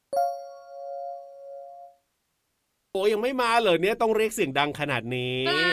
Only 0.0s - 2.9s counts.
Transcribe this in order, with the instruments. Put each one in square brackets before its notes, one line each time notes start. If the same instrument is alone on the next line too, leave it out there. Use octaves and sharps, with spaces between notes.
[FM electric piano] C#5 F5